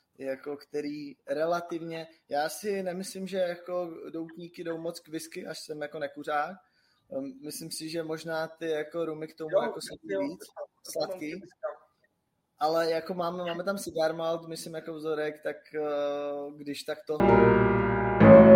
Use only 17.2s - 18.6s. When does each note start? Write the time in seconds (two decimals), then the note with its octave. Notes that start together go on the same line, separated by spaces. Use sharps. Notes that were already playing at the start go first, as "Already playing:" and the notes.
Already playing: B1 A#2 G3
17.28 A#4
18.20 A1 A2 F#3